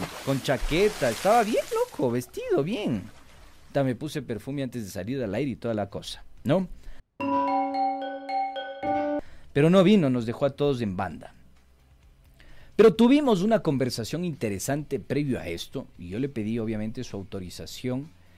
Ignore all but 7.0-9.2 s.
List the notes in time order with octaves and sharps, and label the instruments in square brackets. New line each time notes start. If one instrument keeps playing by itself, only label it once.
[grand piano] C#4 [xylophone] B5
[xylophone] G5
G5
C#5
G5
C#5
[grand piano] D4 [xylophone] G5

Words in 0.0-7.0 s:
con chaqueta, estaba bien loco, vestido bien. Hasta me puse perfume antes de salir al aire y toda la cosa, ¿no?